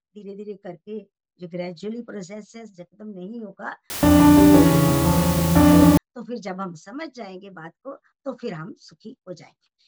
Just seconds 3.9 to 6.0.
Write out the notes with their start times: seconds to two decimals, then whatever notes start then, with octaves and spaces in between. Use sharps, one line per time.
4.03 F2 D4
4.20 D3 D4
4.36 G3 D4
4.53 E3 C#4
4.71 C#3
4.88 E2
5.04 F3
5.22 F3
5.38 F3
5.55 F2 D4
5.73 E3
5.81 C#4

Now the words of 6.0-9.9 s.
तो फिर जब हम समझ जाएँगे बात को तो फिर हम सुखी हो जाएँगे।